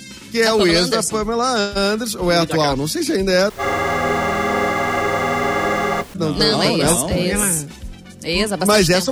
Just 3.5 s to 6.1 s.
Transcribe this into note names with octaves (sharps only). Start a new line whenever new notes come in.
E2 G#2 G4 G#4 C#5 F5